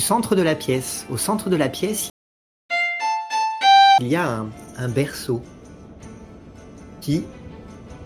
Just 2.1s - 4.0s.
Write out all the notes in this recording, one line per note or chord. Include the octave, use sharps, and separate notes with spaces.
F5
A5
A5
G5